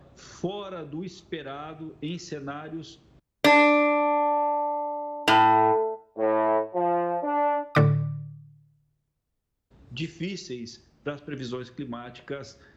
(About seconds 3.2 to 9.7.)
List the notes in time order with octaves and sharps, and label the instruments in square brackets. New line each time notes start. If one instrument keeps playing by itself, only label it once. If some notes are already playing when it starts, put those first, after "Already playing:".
[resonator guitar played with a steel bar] D4
A2
[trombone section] A2
F3
D4
[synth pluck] A2 D3 D6